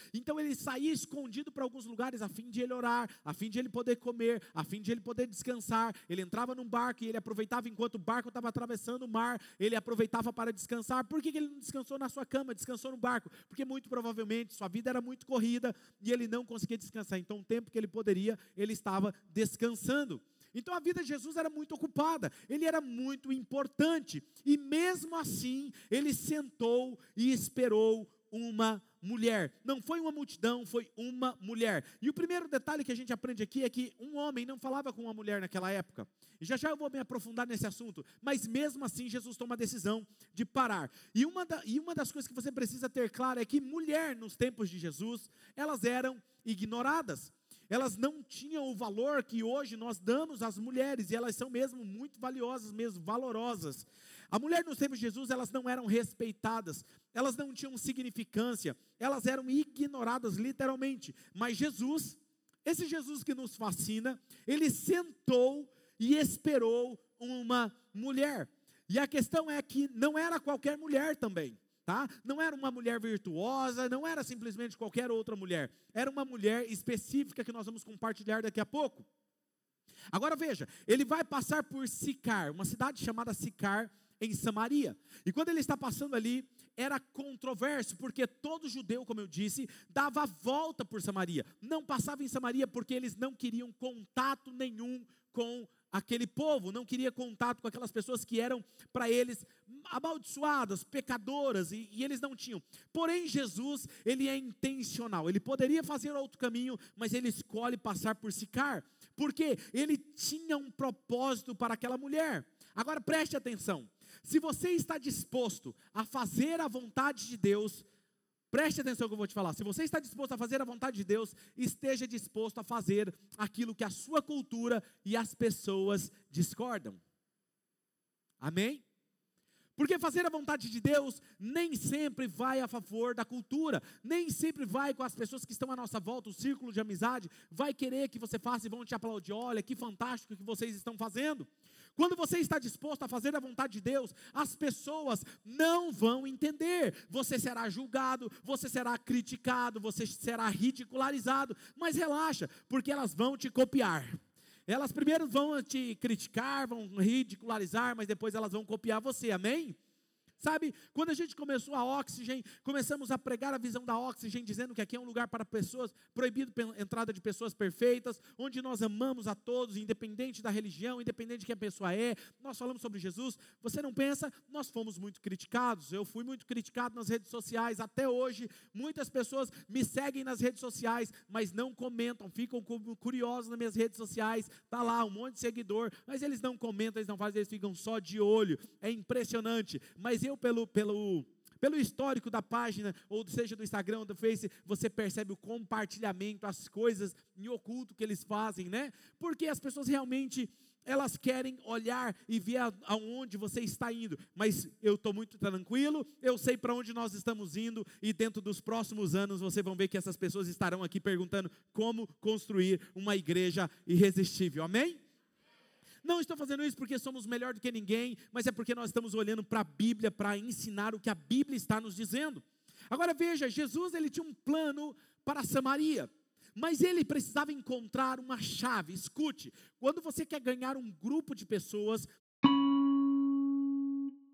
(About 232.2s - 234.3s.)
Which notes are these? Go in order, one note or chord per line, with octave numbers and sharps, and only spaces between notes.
C#4 B5